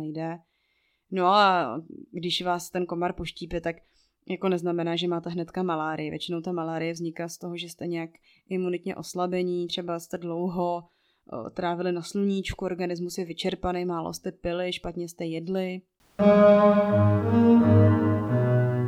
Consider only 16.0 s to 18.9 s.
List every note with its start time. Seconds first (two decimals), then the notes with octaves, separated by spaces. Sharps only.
16.19 G#3
16.88 G#2
17.22 A#3
17.61 G#2
18.27 B2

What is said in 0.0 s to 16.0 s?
nejde. No a když vás ten komar poštípe, tak jako neznamená, že máte hnedka malárii. Většinou ta malárie vzniká z toho, že jste nějak imunitně oslabení, třeba jste dlouho trávili na sluníčku, organismus je vyčerpaný, málo jste pili, špatně jste jedli,